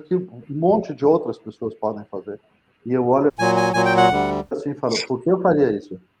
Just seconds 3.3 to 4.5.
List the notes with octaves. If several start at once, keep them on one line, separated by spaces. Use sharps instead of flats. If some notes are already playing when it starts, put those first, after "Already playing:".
A#2 F#3 G#5
G#5
A#2 F#3 G#5
G5
F#5
D2 D3 G3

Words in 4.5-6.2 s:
assim e falo, por que eu faria isso?